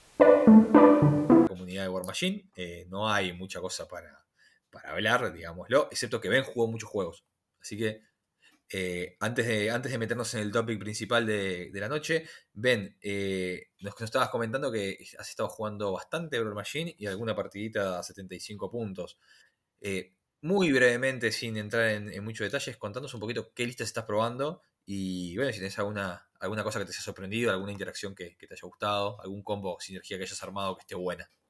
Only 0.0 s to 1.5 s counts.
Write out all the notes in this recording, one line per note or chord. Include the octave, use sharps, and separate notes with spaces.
D4 B4 D5
A3
D4 B4 D5
D3
B3 E4